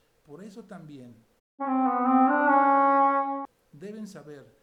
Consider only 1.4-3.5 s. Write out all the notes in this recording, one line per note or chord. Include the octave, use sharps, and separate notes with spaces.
C#4
C4
B3
C4
D4
C#4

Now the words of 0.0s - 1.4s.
por eso también